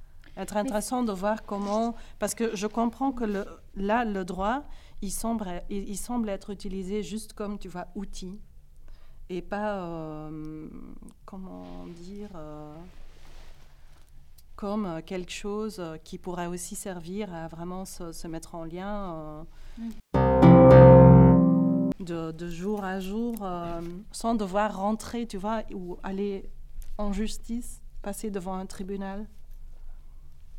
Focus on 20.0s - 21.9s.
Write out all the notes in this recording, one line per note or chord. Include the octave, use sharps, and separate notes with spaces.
C2
C3 F3 C4 E4
C2